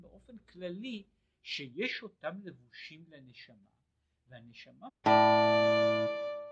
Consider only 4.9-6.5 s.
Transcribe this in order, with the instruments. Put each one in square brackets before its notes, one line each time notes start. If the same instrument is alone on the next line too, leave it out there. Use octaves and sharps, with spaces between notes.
[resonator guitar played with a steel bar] A2 [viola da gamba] D5